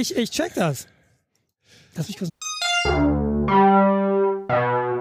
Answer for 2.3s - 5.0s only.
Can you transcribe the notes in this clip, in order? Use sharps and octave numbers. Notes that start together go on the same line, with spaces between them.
D#6
F5
D2
G3
B2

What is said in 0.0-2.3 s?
Ich, ich check das. Lass mich kurz